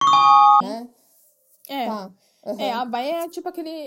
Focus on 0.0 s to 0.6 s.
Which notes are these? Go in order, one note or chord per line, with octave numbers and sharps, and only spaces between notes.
C#6
D#6
G#5